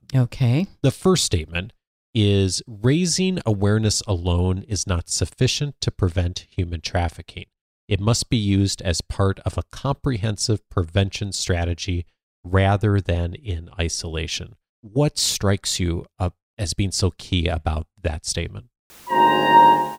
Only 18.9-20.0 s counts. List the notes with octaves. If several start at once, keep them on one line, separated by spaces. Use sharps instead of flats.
G#1 D2 F#3 C5 G#5 A#5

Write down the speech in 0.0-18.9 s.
Okay. The first statement is raising awareness alone is not sufficient to prevent human trafficking. It must be used as part of a comprehensive prevention strategy rather than in isolation. What strikes you as being so key about that statement?